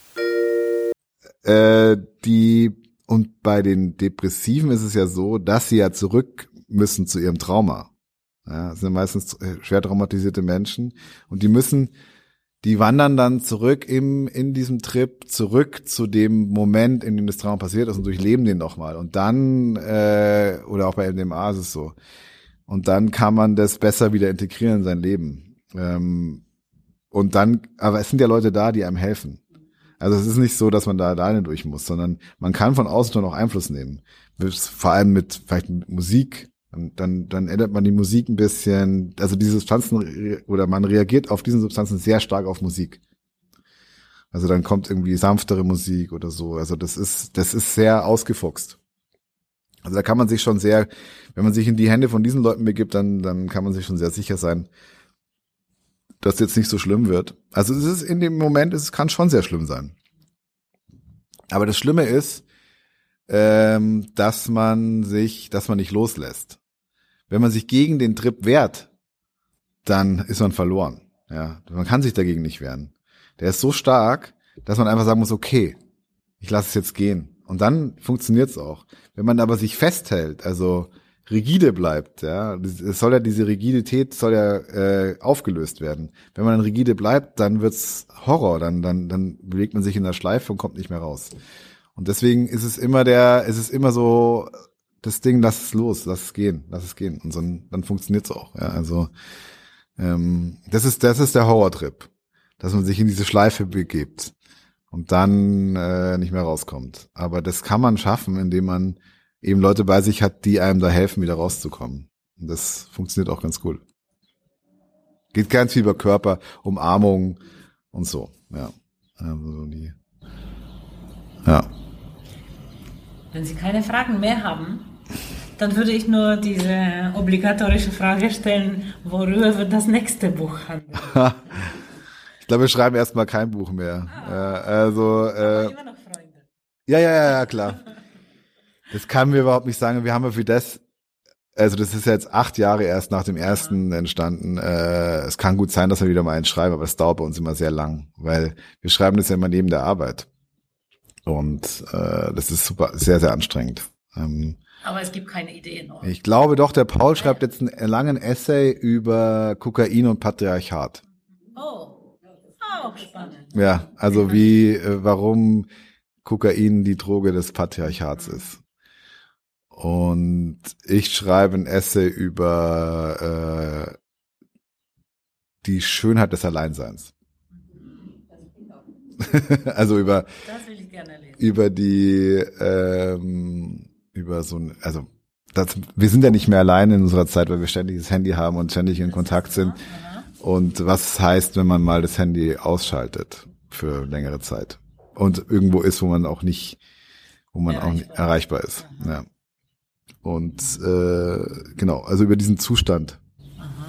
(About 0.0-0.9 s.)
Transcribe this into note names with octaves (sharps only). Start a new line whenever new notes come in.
F4 A#4 D5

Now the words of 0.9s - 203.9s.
äh, die und bei den Depressiven ist es ja so, dass sie ja zurück müssen zu ihrem Trauma. Ja, das sind meistens schwer traumatisierte Menschen und die müssen, die wandern dann zurück im, in diesem Trip zurück zu dem Moment, in dem das Trauma passiert ist und durchleben den nochmal. Und dann, äh, oder auch bei MDMA ist es so. Und dann kann man das besser wieder integrieren in sein Leben. Ähm, und dann, aber es sind ja Leute da, die einem helfen. Also es ist nicht so, dass man da alleine durch muss, sondern man kann von außen schon auch Einfluss nehmen. Vor allem mit vielleicht mit Musik, dann, dann ändert man die Musik ein bisschen, also diese Substanzen oder man reagiert auf diesen Substanzen sehr stark auf Musik. Also dann kommt irgendwie sanftere Musik oder so. Also das ist, das ist sehr ausgefuchst. Also da kann man sich schon sehr, wenn man sich in die Hände von diesen Leuten begibt, dann, dann kann man sich schon sehr sicher sein, dass jetzt nicht so schlimm wird. Also es ist in dem Moment, es kann schon sehr schlimm sein. Aber das Schlimme ist, ähm, dass man sich, dass man nicht loslässt. Wenn man sich gegen den Trip wehrt, dann ist man verloren. Ja, man kann sich dagegen nicht wehren. Der ist so stark, dass man einfach sagen muss, okay, ich lasse es jetzt gehen. Und dann funktioniert es auch. Wenn man aber sich festhält, also rigide bleibt, ja, es soll ja diese Rigidität soll ja äh, aufgelöst werden. Wenn man dann rigide bleibt, dann wird's Horror, dann dann dann bewegt man sich in der Schleife und kommt nicht mehr raus. Und deswegen ist es immer der, ist es immer so das Ding, lass es los, lass es gehen, lass es gehen. Und so, dann funktioniert's auch. Ja, also ähm, das ist, das ist der Horrortrip, dass man sich in diese Schleife begibt und dann äh, nicht mehr rauskommt. Aber das kann man schaffen, indem man eben Leute bei sich hat, die einem da helfen, wieder rauszukommen. Und das funktioniert auch ganz cool. Geht ganz viel über Körper, Umarmung und so. Ja, also die. Ja. Wenn Sie keine Fragen mehr haben, dann würde ich nur diese obligatorische Frage stellen, worüber wird das nächste Buch handeln? ich glaube, wir schreiben erstmal kein Buch mehr. Ah. Äh, also, äh, immer noch Freunde. Ja, ja, ja, ja, klar. Das kann mir überhaupt nicht sagen. Wir haben ja für das, also das ist jetzt acht Jahre erst nach dem ersten entstanden. Äh, es kann gut sein, dass wir wieder mal eins schreiben, aber es dauert bei uns immer sehr lang, weil wir schreiben das ja immer neben der Arbeit. Und äh, das ist super, sehr, sehr anstrengend. Ähm, Aber es gibt keine Ideen. Oder? ich glaube doch, der Paul schreibt jetzt einen langen Essay über Kokain und Patriarchat. Oh, auch spannend. Ja, also wie, äh, warum Kokain die Droge des Patriarchats ist. Und ich schreibe ein Essay über äh, die Schönheit des Alleinseins. also über Das will ich gerne lesen. über die ähm, über so ein also das, wir sind ja nicht mehr allein in unserer Zeit, weil wir ständig das Handy haben und ständig in Kontakt sind. Und was heißt, wenn man mal das Handy ausschaltet für längere Zeit und irgendwo ist, wo man auch nicht, wo man auch nicht erreichbar ist. Ja. Und äh, genau, also über diesen Zustand.